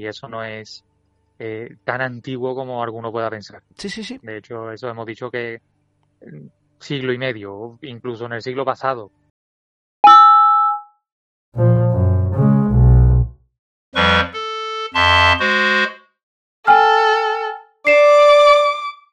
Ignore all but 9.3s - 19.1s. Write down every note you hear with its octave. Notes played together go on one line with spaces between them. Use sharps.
G#5 E6
A#2 F3
F#2
C#3 G#3
B1
F2 F3 G3 B4 C#6
A4
F2 E5 A5 C6
G#3 F#4 C5
A4 G5 G#5 F6
D5 D6 C7 E7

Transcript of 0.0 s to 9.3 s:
Y eso no es eh, tan antiguo como alguno pueda pensar. Sí, sí, sí. De hecho, eso hemos dicho que siglo y medio, incluso en el siglo pasado.